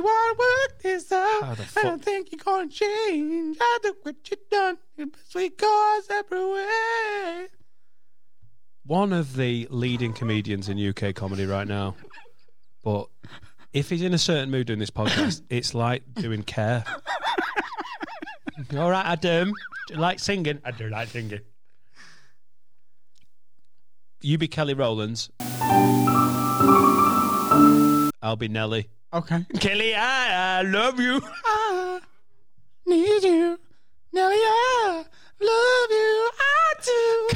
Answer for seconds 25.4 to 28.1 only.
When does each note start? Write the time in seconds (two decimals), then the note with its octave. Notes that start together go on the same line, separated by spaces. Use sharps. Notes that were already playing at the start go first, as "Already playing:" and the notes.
Already playing: B2 F#5
25.61 A5
25.69 B2 G3 D4 G5
26.07 E6
26.15 D6
26.60 C#3 G3 C#4 E6
26.68 D6
26.75 C#6
26.83 D6
26.98 D6
27.06 E6
27.51 D3 A3 D4 E6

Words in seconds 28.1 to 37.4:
I'll be Nelly. Okay. Kelly, I, I love you. I Need you. Nelly, I love you. I do.